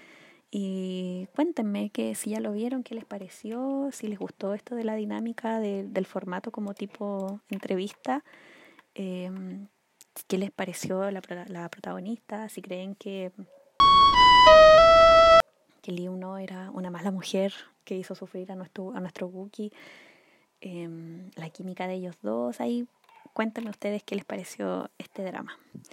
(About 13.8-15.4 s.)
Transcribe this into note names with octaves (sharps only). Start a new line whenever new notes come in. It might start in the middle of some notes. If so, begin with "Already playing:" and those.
Already playing: C#6
B5
D#5
E5